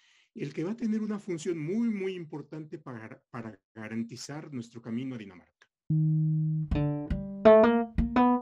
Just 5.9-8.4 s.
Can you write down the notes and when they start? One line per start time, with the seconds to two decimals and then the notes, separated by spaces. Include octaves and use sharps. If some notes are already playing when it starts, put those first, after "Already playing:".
Already playing: D#3
6.71 D#3
6.75 D3
7.10 G3
7.45 A3
7.63 A#3
7.98 A#3
8.16 B3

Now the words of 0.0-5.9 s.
el que va a tener una función muy, muy importante para, para garantizar nuestro camino a Dinamarca.